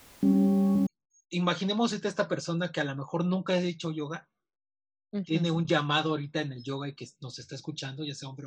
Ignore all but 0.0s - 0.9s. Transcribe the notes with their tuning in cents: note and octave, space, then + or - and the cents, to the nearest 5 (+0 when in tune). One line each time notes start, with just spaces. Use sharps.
G3 +0 C#4 +0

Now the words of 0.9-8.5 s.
imaginemos esta, esta persona que a lo mejor nunca ha hecho yoga, tiene un llamado ahorita en el yoga y que nos está escuchando, ya sea hombre